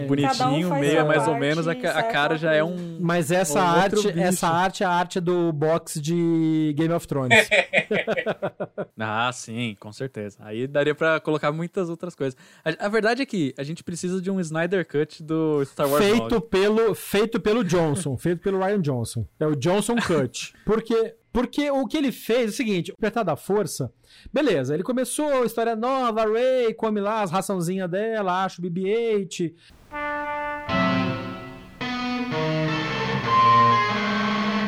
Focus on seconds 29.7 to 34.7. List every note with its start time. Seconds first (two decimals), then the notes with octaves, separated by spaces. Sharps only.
29.93 D4
30.26 D4
30.69 A2 C3 F#3 E5 C6
31.81 B3
32.32 D#3
32.68 C2 A4
33.24 A#2 C6
33.71 G#4
33.89 G#3 A3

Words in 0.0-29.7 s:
Um bonitinho, faz meio é mais ou menos, a, a cara já é um. Mas essa Um outro arte, bicho. essa arte é a arte do box de Game of Thrones. Ah, sim, com certeza. Aí daria pra colocar muitas outras coisas. A, a verdade é que a gente precisa de um Snyder Cut do Star Wars feito 9. pelo feito pelo Johnson, feito pelo Ryan Johnson. É o Johnson Cut. Porque porque o que ele fez é o seguinte, o Despertar da Força, beleza, ele começou história nova, Ray come lá as raçãozinhas dela, acha o BB-8,